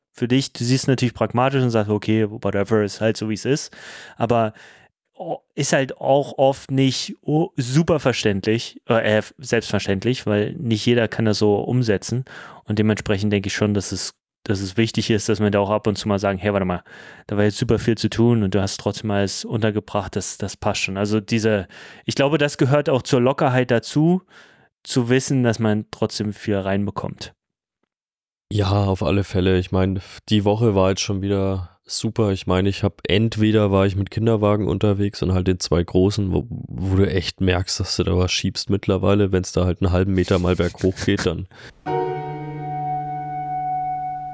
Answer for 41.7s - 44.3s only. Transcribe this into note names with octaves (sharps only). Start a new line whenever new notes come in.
D3 D#3 F#4 A#4 F#5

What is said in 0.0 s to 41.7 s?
für dich, du siehst natürlich pragmatisch und sagst, okay, whatever, ist halt so, wie es ist. Aber ist halt auch oft nicht super verständlich, äh, selbstverständlich, weil nicht jeder kann das so umsetzen. Und dementsprechend denke ich schon, dass es dass es wichtig ist, dass wir da auch ab und zu mal sagen, hey, warte mal, da war jetzt super viel zu tun und du hast trotzdem alles untergebracht, das, das passt schon. Also diese, ich glaube, das gehört auch zur Lockerheit dazu, zu wissen, dass man trotzdem viel reinbekommt. Ja, auf alle Fälle. Ich meine, die Woche war jetzt schon wieder super. Ich meine, ich habe entweder war ich mit Kinderwagen unterwegs und halt den zwei großen, wo, wo du echt merkst, dass du da was schiebst mittlerweile. Wenn es da halt einen halben Meter mal berghoch geht, dann